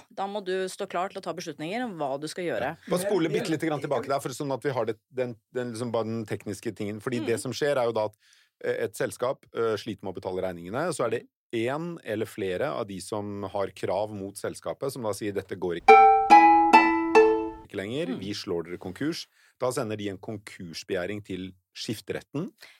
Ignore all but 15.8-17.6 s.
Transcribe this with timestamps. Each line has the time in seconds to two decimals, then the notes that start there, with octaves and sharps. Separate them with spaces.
15.88 A4 G5
16.30 E4 G#5
16.73 E4 A5
17.15 A4 A5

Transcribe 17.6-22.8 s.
ikke lenger, Mm. vi slår dere konkurs'. Da sender de en konkursbegjæring til skifteretten.